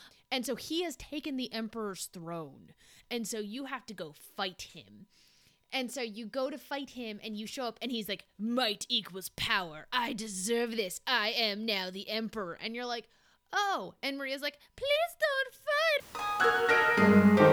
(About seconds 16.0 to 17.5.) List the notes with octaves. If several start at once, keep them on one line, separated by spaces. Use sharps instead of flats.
G#5 D#6
F#4 A#4 E6 F#6 G#6
A4 A#4 D#5 A#6 D7
G2 G#3 G#4
D#3 G4 A4 C5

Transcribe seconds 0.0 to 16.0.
And so he has taken the Emperor's throne, and so you have to go fight him. And so you go to fight him and you show up and he's like, Might equals power. I deserve this. I am now the emperor. And you're like, Oh. And Maria's like, Please don't fight.